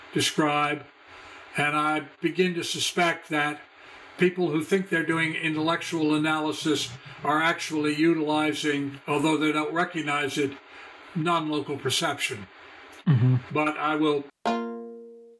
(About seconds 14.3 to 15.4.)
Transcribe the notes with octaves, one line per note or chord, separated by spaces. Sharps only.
A#3 F4